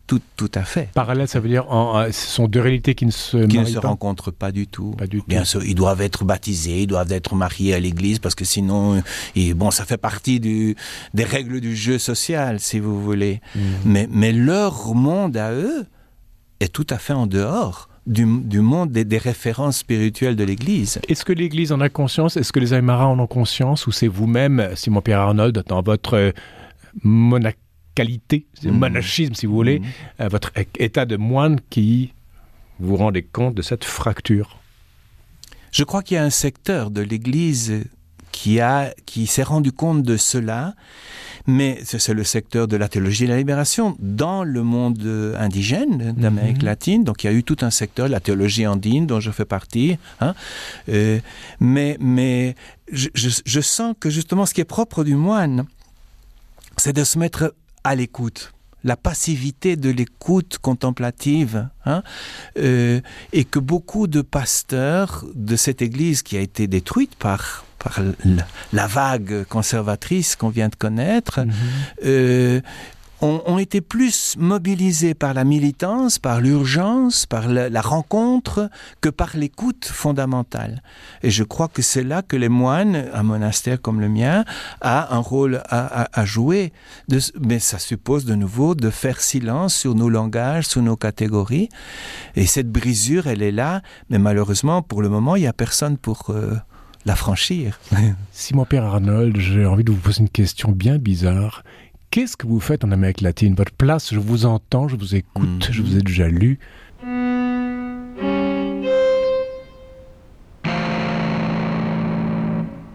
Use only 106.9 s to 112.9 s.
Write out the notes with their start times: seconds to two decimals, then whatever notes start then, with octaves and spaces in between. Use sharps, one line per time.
107.04 B3
108.17 G3 C#4
108.84 C5
110.65 E3 F#3 A3 C5 F5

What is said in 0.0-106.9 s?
Tout, tout à fait. Parallèle, ça veut dire en, ce sont deux réalités qui ne se qui ne se rencontrent pas du tout. Pas du tout. Bien sûr, ils doivent être baptisés, ils doivent être mariés à l'Église parce que sinon, et bon, ça fait partie du, des règles du jeu social, si vous voulez. Mmh. Mais, mais leur monde à eux est tout à fait en dehors du, monde des, références spirituelles de l'Église. Est-ce que l'Église en a conscience? Est-ce que les Aymara en ont conscience? Ou c'est vous-même, Simon-Pierre Arnold, dans votre euh, monacalité, mmh. monachisme si vous voulez, mmh. euh, votre état de moine qui vous rendez compte de cette fracture? Je crois qu'il y a un secteur de l'Église qui, a, qui s'est rendu compte de cela mais c'est le secteur de la théologie de la libération dans le monde indigène d'Amérique mhm. latine. Donc il y a eu tout un secteur, la théologie andine dont je fais partie. Hein. Euh, mais mais je, je sens que justement ce qui est propre du moine, c'est de se mettre à l'écoute la passivité de l'écoute contemplative, hein, euh, et que beaucoup de pasteurs de cette Église qui a été détruite par par la vague conservatrice qu'on vient de connaître, mhm. euh, ont, été plus mobilisés par la militance, par l'urgence, par la, rencontre, que par l'écoute fondamentale. Et je crois que c'est là que les moines, un monastère comme le mien, a un rôle à, jouer. mais ça suppose de nouveau de faire silence sur nos langages, sur nos catégories. Et cette brisure, elle est là, mais malheureusement, pour le moment, il n'y a personne pour... Euh, la franchir. Simon Père Arnold, j'ai envie de vous poser une question bien bizarre. Qu'est-ce que vous faites en Amérique latine? Votre place, je vous entends, je vous écoute, je vous ai déjà lu.